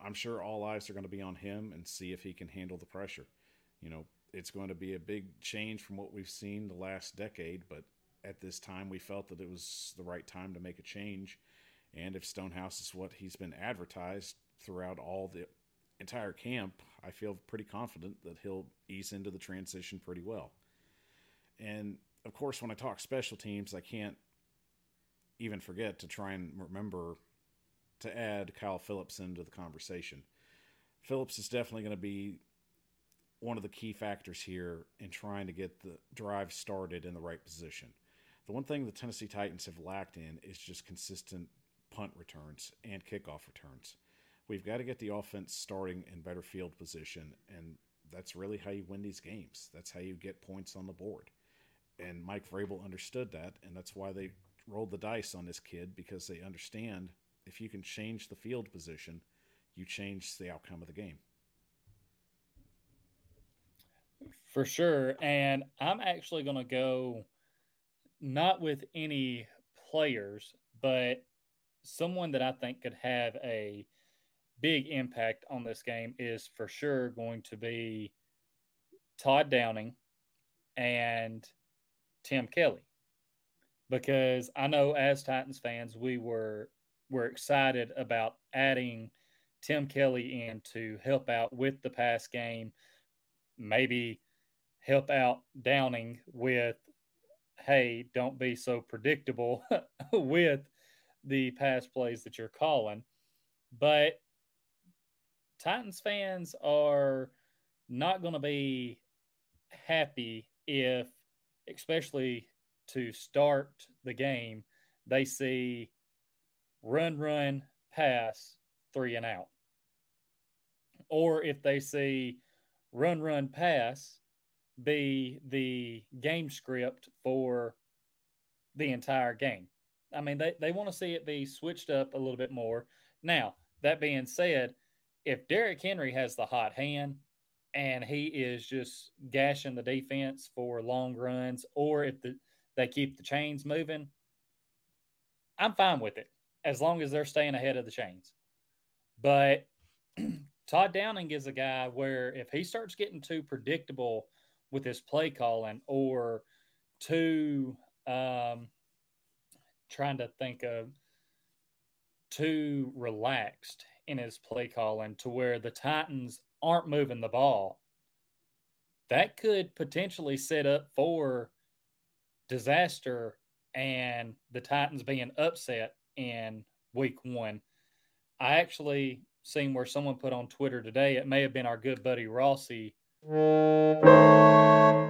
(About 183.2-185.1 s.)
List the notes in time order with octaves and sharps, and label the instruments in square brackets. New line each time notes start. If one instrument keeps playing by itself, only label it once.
[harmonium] D#3
[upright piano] D#3 C5 [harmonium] A3 C#5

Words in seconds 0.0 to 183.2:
I'm sure all eyes are going to be on him and see if he can handle the pressure. You know, it's going to be a big change from what we've seen the last decade, but at this time we felt that it was the right time to make a change. And if Stonehouse is what he's been advertised throughout all the entire camp, I feel pretty confident that he'll ease into the transition pretty well. And of course, when I talk special teams, I can't even forget to try and remember to add Kyle Philips into the conversation. Philips is definitely going to be one of the key factors here in trying to get the drive started in the right position. The one thing the Tennessee Titans have lacked in is just consistent punt returns and kickoff returns. We've got to get the offense starting in better field position, and that's really how you win these games. That's how you get points on the board. And Mike Vrabel understood that, and that's why they rolled the dice on this kid because they understand if you can change the field position, you change the outcome of the game. For sure. And I'm actually going to go not with any players, but someone that I think could have a big impact on this game is for sure going to be Todd Downing and Tim Kelly. Because I know as Titans fans, we were were excited about adding Tim Kelly in to help out with the pass game, maybe help out Downing with, hey, don't be so predictable with the pass plays that you're calling. But Titans fans are not going to be happy if, especially to start the game, they see run, run, pass, three and out. Or if they see run, run, pass be the game script for the entire game. I mean, they, they want to see it be switched up a little bit more. Now, that being said, if Derrick Henry has the hot hand and he is just gashing the defense for long runs, or if the, they keep the chains moving, I'm fine with it as long as they're staying ahead of the chains. But Todd Downing is a guy where if he starts getting too predictable with his play calling or too um, trying to think of too relaxed in his play calling to where the Titans aren't moving the ball, that could potentially set up for disaster and the Titans being upset in week one. I actually seen where someone put on Twitter today, it may have been our good buddy Rossi,